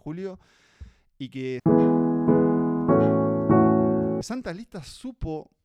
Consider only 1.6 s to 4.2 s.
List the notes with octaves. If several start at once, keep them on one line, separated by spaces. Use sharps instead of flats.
E3 G#3 B3
E3 G#3 B3
A2 E3 A3 C#4 F#4
A2 E3 A3 C#4 F#4